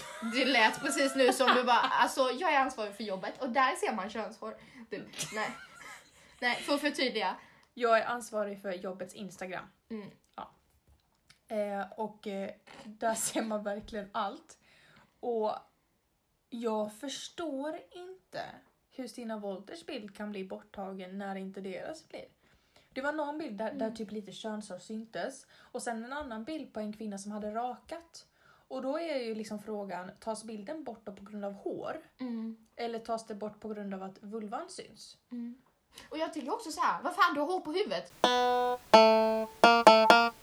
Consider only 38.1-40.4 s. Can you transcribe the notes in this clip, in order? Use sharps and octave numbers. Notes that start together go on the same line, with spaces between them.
B3
A3
A#3
A3
A#3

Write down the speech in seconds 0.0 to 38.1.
Det lät precis nu som du bara, alltså jag är ansvarig för jobbet och där ser man könshår. Du, nej. Nej, för att förtydliga. Jag är ansvarig för jobbets instagram. Mm. Eh, och eh, där ser man verkligen allt. Och jag förstår inte hur Stina Wolters bild kan bli borttagen när inte deras blir. Det var någon bild där, där typ lite könshår syntes och sen en annan bild på en kvinna som hade rakat. Och då är ju liksom frågan, tas bilden bort på grund av hår? Mm. Eller tas det bort på grund av att vulvan syns? Och jag tycker också så här, vad fan du har hår på huvudet.